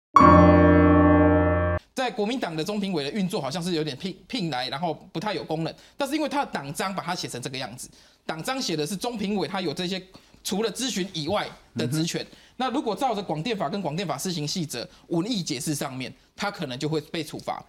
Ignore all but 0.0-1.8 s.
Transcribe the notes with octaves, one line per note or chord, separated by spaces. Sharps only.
F2 B2 D#3 D4 C#6